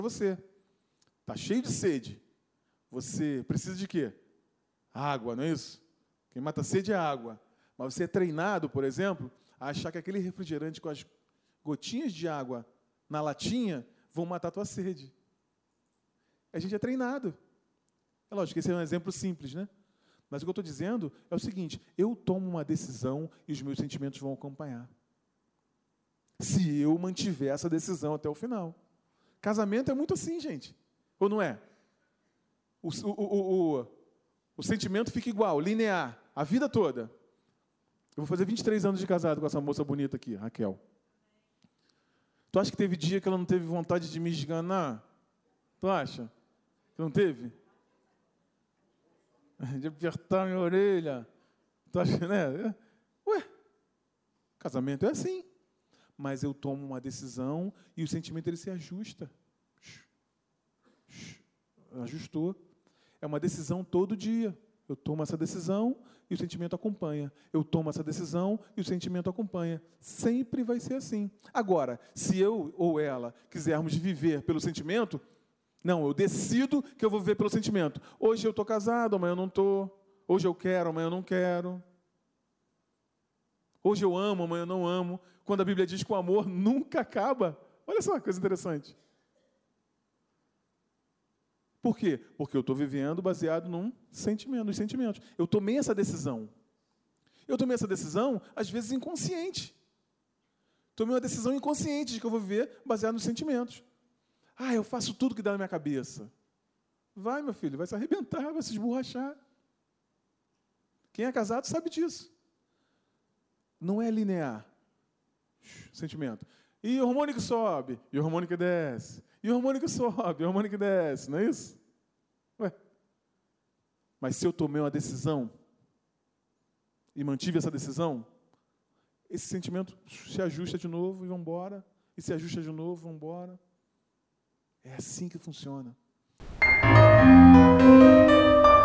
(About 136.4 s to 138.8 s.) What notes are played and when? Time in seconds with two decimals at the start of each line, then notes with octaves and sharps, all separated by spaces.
136.62 C7
136.83 A1
136.95 D#5
137.18 F2
137.54 B4
137.79 C4
138.00 D#4
138.28 D5
138.64 D6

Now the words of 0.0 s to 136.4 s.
você, está cheio de sede. Você precisa de quê? Água, não é isso? Quem mata sede é água. Mas você é treinado, por exemplo, a achar que aquele refrigerante com as gotinhas de água na latinha vão matar a tua sede. A gente é treinado. É lógico que esse é um exemplo simples, né? Mas o que eu estou dizendo é o seguinte: eu tomo uma decisão e os meus sentimentos vão acompanhar. Se eu mantiver essa decisão até o final. Casamento é muito assim, gente. Ou não é? O, o, o, o, sentimento fica igual, linear, a vida toda. Eu vou fazer 23 anos de casado com essa moça bonita aqui, Raquel. Tu acha que teve dia que ela não teve vontade de me esganar? Tu acha? Que não teve? De apertar minha orelha. Tu acha, né? Ué, casamento é assim. Mas eu tomo uma decisão e o sentimento ele se ajusta. Ajustou. É uma decisão todo dia. Eu tomo essa decisão e o sentimento acompanha. Eu tomo essa decisão e o sentimento acompanha. Sempre vai ser assim. Agora, se eu ou ela quisermos viver pelo sentimento, não, eu decido que eu vou viver pelo sentimento. Hoje eu estou casado, amanhã eu não estou. Hoje eu quero, amanhã eu não quero. Hoje eu amo, amanhã eu não amo. Quando a Bíblia diz que o amor nunca acaba. Olha só que coisa interessante. Por quê? Porque eu estou vivendo baseado num sentimento, nos sentimentos. Eu tomei essa decisão. Eu tomei essa decisão, às vezes, inconsciente. Tomei uma decisão inconsciente de que eu vou viver baseado nos sentimentos. Ah, eu faço tudo que dá na minha cabeça. Vai, meu filho, vai se arrebentar, vai se esborrachar. Quem é casado sabe disso. Não é linear. Sentimento. E o hormônio que sobe, e o hormônio que desce. E o hormônio que sobe, e o hormônio que desce, não é isso? Ué. Mas se eu tomei uma decisão e mantive essa decisão, esse sentimento se ajusta de novo e vamos embora, e se ajusta de novo, vamos embora. É assim que funciona.